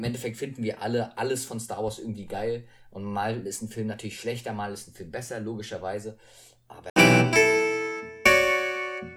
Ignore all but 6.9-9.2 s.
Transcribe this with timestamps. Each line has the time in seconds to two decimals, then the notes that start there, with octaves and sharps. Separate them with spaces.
6.96 B1 C3 E3 E4 B5 D6
7.33 E4 A4
8.26 F#4 C#5 D5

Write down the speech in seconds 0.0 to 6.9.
Endeffekt finden wir alle alles von Star Wars irgendwie geil. Und mal ist ein Film natürlich schlechter, mal ist ein Film besser, logischerweise. Aber